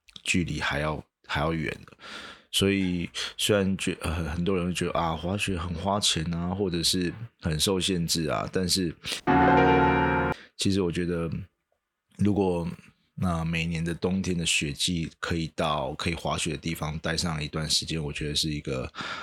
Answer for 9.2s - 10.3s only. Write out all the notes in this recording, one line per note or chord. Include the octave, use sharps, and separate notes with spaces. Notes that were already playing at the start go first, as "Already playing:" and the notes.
D#2 C#3 F3 F#4
A4
C5
A#4
A4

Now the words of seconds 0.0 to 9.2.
距离还要还要远的。所以虽然觉呃很多人会觉得啊滑雪很花钱啊，或者是很受限制啊，但是